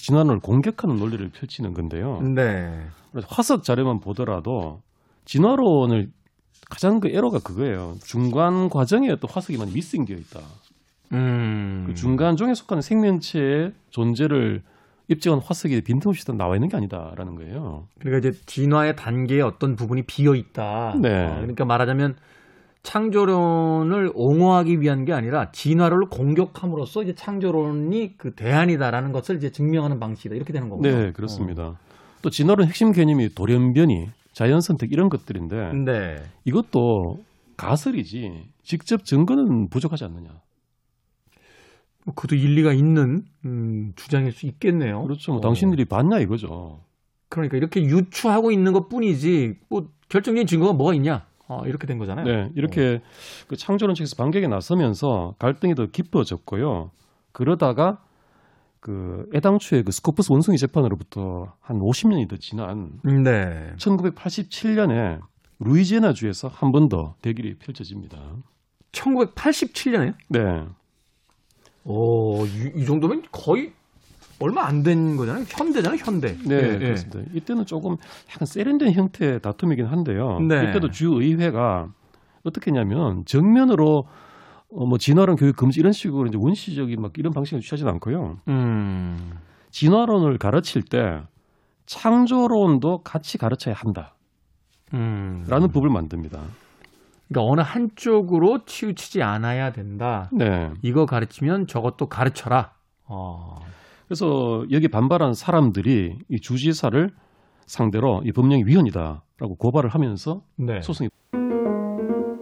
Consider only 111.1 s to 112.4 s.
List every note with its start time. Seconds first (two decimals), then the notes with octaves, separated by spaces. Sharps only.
111.33 B3
111.50 A#3
111.65 G#3
111.98 A3
112.09 A#3
112.19 A#3